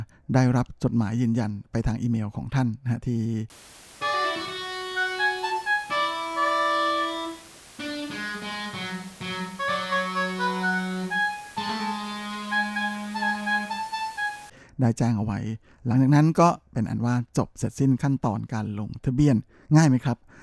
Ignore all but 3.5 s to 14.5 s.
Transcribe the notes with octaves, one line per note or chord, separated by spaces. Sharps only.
G#4 D5
F#4
E4
F#4
F#4
F#5
G#5
A5
G#5
E4 D5
D5
D4
G#3
G#3
F#3
F#3
C#5
F#3 D5
C#5
C#5
B4
F#5
G#5
G#3 A5
A3
G#3
G#5
G#5
A5
G#5
G#5
A5
A5
G#5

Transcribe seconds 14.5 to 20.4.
ได้แจ้งเอาไว้หลังจากนั้นก็เป็นอันว่าจบเสร็จสิ้นขั้นตอนการลงทะเบียนง่ายไหมครับ